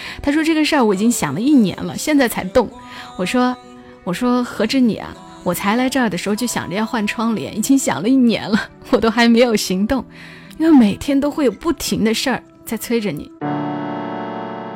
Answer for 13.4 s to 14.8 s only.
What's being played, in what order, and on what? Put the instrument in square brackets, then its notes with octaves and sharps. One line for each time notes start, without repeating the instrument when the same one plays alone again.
[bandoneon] A#2 F#3 A3 [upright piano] D3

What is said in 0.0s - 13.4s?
他说这个事儿我已经想了一年了，现在才动。我说我说何止你啊，我才来这儿的时候就想着要换窗帘，已经想了一年了，我都还没有行动，因为每天都会有不停的事儿在催着你。